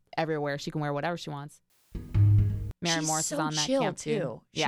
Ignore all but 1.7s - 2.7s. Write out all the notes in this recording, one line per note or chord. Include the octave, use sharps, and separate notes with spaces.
B3
G#2 C3
G#3
G#1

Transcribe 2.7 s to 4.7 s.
Maren she's Morris so is on that camp, too. Yeah.